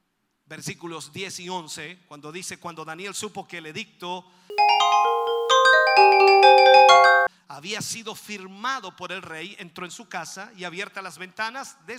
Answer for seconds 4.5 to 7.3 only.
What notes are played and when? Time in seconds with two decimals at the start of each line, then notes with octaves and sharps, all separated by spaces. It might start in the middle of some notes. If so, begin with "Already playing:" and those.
Already playing: G#4
4.58 F5 G#5
4.69 G5 A#5
4.80 F5 C6 D#6
4.92 G#5 C6
5.05 A#4
5.27 A#4
5.50 C5 C6 D#6
5.65 D#6 G6
5.73 D#5
5.87 G5
5.97 G4 G#5
6.12 G5
6.20 G4
6.28 G5
6.43 C5 G#5
6.58 G5
6.66 C5
6.74 G#5
6.89 F5 C#6 F6
7.04 D#6 G6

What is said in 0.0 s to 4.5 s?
versículos 10 y 11, cuando dice, cuando Daniel supo que el edicto